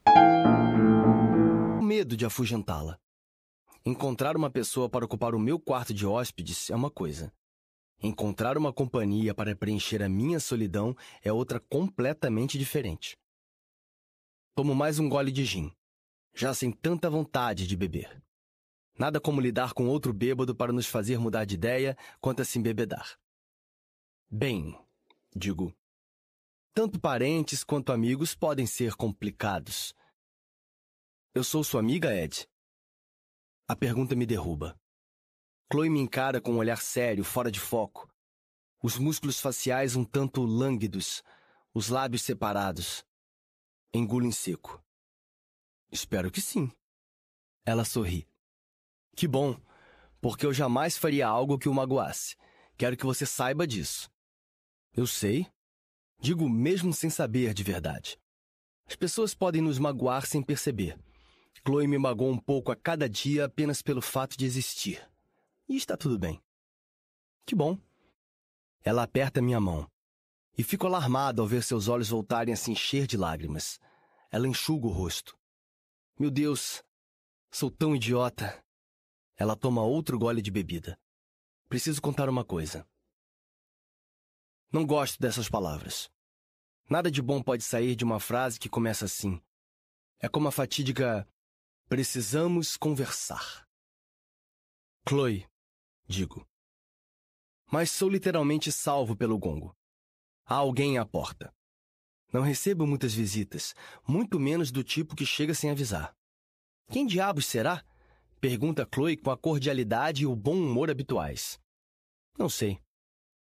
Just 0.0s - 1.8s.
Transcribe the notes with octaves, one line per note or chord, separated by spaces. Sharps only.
G#5
E3 F5 G5
A#1
A2
A#1
E3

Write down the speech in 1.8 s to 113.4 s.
medo de afugentá-la. Encontrar uma pessoa para ocupar o meu quarto de hóspedes é uma coisa. Encontrar uma companhia para preencher a minha solidão é outra completamente diferente. Tomo mais um gole de gin, já sem tanta vontade de beber. Nada como lidar com outro bêbado para nos fazer mudar de ideia quanto a se embebedar. Bem, digo, tanto parentes quanto amigos podem ser complicados. Eu sou sua amiga, Ed? A pergunta me derruba. Chloe me encara com um olhar sério, fora de foco. Os músculos faciais um tanto lânguidos, os lábios separados. Engulo em seco. Espero que sim. Ela sorri. Que bom, porque eu jamais faria algo que o magoasse. Quero que você saiba disso. Eu sei. Digo mesmo sem saber de verdade. As pessoas podem nos magoar sem perceber. Chloe me magoou um pouco a cada dia apenas pelo fato de existir. E está tudo bem. Que bom. Ela aperta minha mão. E fico alarmado ao ver seus olhos voltarem a se encher de lágrimas. Ela enxuga o rosto. Meu Deus, sou tão idiota. Ela toma outro gole de bebida. Preciso contar uma coisa. Não gosto dessas palavras. Nada de bom pode sair de uma frase que começa assim. É como a fatídica Precisamos conversar. Chloe, digo. Mas sou literalmente salvo pelo gongo. Há alguém à porta. Não recebo muitas visitas, muito menos do tipo que chega sem avisar. Quem diabos será? Pergunta Chloe com a cordialidade e o bom humor habituais. Não sei.